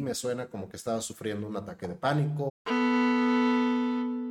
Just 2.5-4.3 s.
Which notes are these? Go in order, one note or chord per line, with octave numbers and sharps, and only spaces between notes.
B3 A4